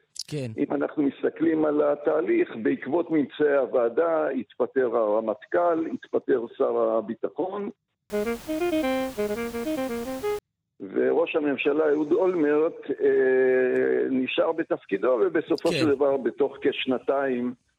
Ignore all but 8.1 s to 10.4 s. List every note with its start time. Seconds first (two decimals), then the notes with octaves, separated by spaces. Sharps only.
8.13 G#3
8.25 A#3
8.48 D#4
8.60 F4
8.72 D#4
8.83 C4
9.18 G#3
9.29 G#3
9.36 A#3
9.53 A#3
9.65 D#4
9.77 C4
9.89 A#3
10.05 C4
10.23 G#4